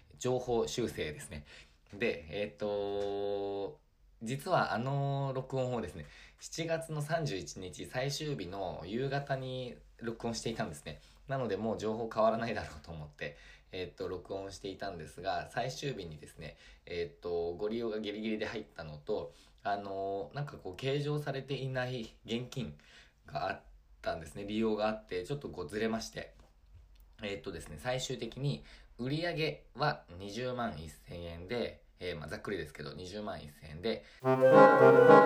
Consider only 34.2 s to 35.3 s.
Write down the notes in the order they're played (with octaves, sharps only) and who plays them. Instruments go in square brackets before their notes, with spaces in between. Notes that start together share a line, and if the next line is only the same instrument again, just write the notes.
[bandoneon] C3
[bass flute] C5
[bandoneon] D#3 G#3 C#4
[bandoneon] C3 [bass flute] A#4
[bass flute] B4
[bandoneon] D#3 G#3 C#4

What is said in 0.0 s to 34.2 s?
情報修正ですね。で、えっ、ー、と実はあの録音をですね、7月の31日最終日の夕方に録音していたんですね。なのでもう情報変わらないだろうと思って、えー、っと、録音していたんですが、最終日にですね、えー、っと、ご利用がギリギリで入ったのと、あのー、なんかこう、計上されていない現金があったんですね。利用があって、ちょっとこうずれまして。え、っとですね、最終的に 売上は20万1000円で、えー、まあ、ざっくりですけど、20万1000円で、